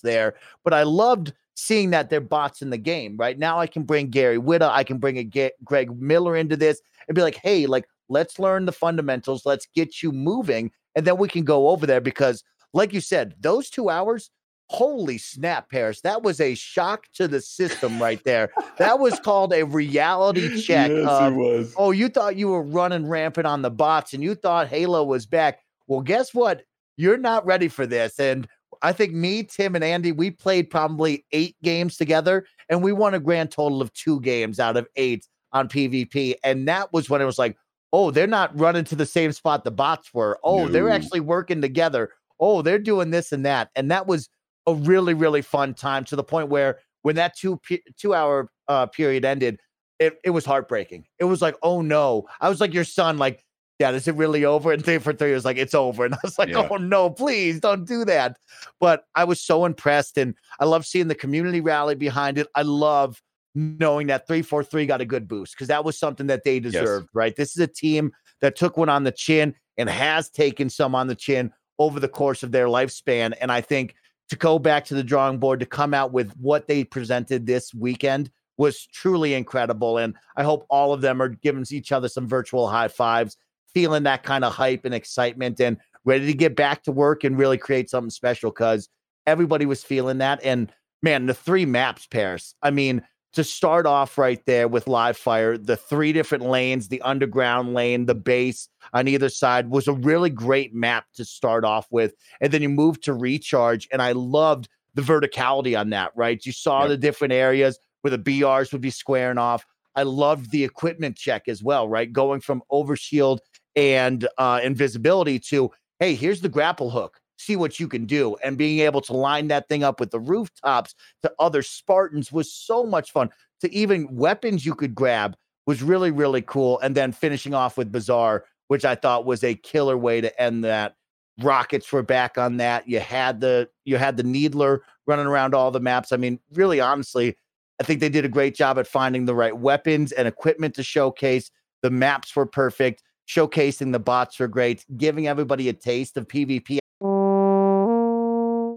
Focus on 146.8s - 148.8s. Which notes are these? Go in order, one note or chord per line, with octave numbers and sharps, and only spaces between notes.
G3
A#3